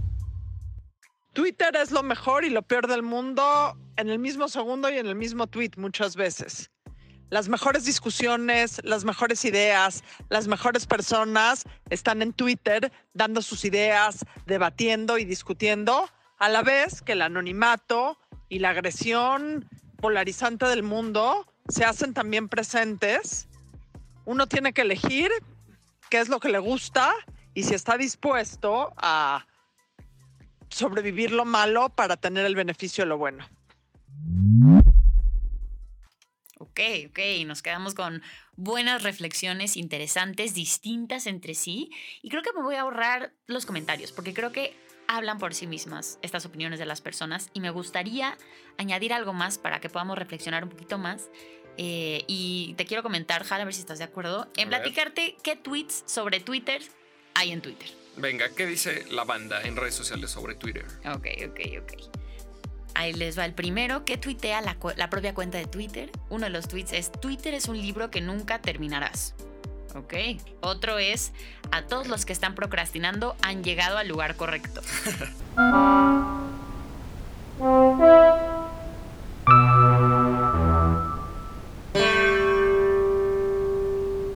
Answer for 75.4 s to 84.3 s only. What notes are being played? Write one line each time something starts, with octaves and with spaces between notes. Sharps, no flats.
B3 F5
G3 C#4
C4
E4
B2 D6 E6
E2
G3 A3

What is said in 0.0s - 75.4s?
Twitter es lo mejor y lo peor del mundo en el mismo segundo y en el mismo tweet muchas veces. Las mejores discusiones, las mejores ideas, las mejores personas están en Twitter dando sus ideas, debatiendo y discutiendo, a la vez que el anonimato y la agresión polarizante del mundo se hacen también presentes. Uno tiene que elegir qué es lo que le gusta y si está dispuesto a sobrevivir lo malo para tener el beneficio de lo bueno. Ok, ok, nos quedamos con buenas reflexiones interesantes, distintas entre sí. Y creo que me voy a ahorrar los comentarios, porque creo que hablan por sí mismas estas opiniones de las personas. Y me gustaría añadir algo más para que podamos reflexionar un poquito más. Eh, y te quiero comentar, Jal, a ver si estás de acuerdo, en platicarte qué tweets sobre Twitter hay en Twitter. Venga, ¿qué dice la banda en redes sociales sobre Twitter? Ok, ok, ok. Ahí les va el primero que tuitea la, la propia cuenta de Twitter. Uno de los tweets es, Twitter es un libro que nunca terminarás. Ok. Otro es, a todos los que están procrastinando han llegado al lugar correcto.